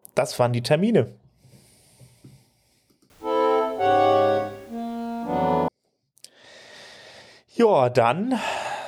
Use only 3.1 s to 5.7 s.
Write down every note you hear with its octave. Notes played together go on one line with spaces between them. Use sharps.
C4 E4 A4
G#2 C#3 G4 C#5 F#5
A#3
F2 E3 F#3 B3 D4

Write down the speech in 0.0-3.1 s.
das waren die Termine.